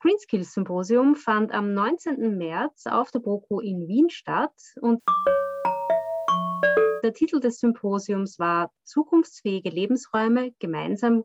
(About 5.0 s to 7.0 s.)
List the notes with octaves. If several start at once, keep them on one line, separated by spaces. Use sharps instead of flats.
D6
C#5
A#5
E5
C#6
D5
A4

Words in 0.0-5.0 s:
Green Skills Symposium fand am 19. März auf der BOKU in Wien statt. Und